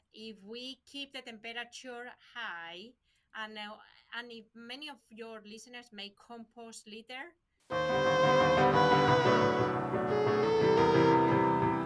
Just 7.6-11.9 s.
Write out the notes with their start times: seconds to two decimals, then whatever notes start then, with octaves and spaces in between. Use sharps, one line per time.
7.72 D#2 C5
7.89 D3 G3 B3
8.06 D#2
8.23 D3 G3 B3
8.40 D#2
8.57 D3 G3 B3
8.73 D#2 B4
8.91 D3 G3 B3
9.08 C2
9.25 B2 F#3 A3 D4
9.41 C2
9.59 B2 F#3 A3 D4
9.75 C2
9.93 B2 F#3 A3 D4
10.09 C2 G#4
10.26 B2 F#3 A3 D4
10.43 E2 A4
10.61 C3 E3 G3
10.77 E2 A#4
10.94 C3 E3 G3
11.11 E2
11.28 C3 E3 G3
11.45 E2
11.62 C3 E3 G3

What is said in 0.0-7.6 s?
if we keep the temperature high, and uh, and if many of your listeners make compost litter,